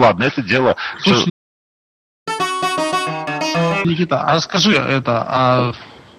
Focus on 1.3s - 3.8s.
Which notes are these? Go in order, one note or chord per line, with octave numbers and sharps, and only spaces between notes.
A4
F#4
F#4
D#4
F#4
D#3
D3
D#4
E3
G3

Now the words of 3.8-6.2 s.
Никита, а скажи это, а